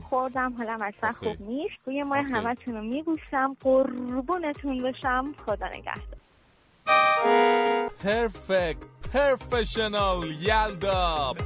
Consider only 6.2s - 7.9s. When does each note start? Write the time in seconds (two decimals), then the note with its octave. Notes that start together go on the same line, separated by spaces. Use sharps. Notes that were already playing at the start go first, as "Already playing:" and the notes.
6.87 D#5 G5 D6 D#6
7.20 B3 G#4 A#4 F5